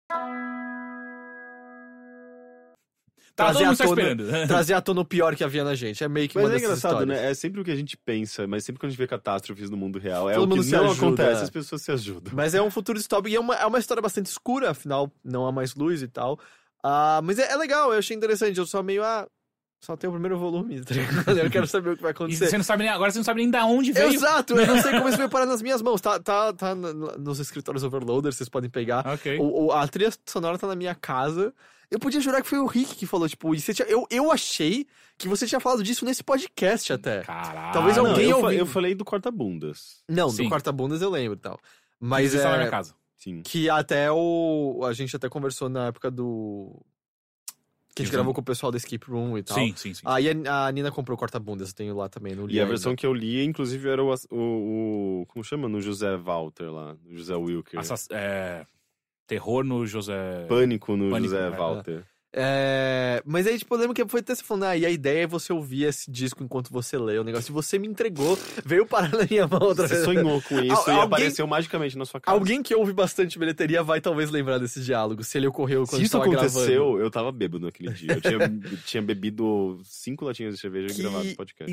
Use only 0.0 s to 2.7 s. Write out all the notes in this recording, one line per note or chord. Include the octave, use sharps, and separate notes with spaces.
B3 E4